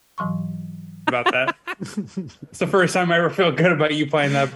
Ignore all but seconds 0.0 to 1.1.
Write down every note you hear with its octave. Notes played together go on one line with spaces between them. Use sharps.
G#2 E3 F#3 C6 C#6